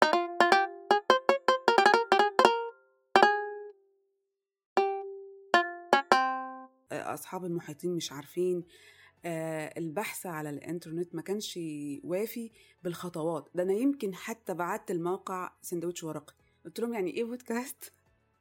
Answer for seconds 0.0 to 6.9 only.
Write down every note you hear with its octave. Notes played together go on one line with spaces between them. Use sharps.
D#4
F4
F4
G4
G#4
C5
C#5
C5
A#4
G4
G#4
A#4
G4
G#4
C5
A#4
G4
G#4
G4
F4
C#4
C4